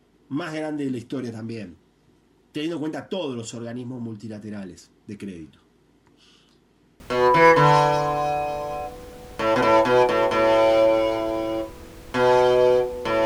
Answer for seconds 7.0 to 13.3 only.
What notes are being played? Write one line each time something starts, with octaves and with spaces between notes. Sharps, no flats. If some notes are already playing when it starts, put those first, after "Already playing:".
B2
E3
D3
A2
B2
A2
B2
A2
A2
B2
A2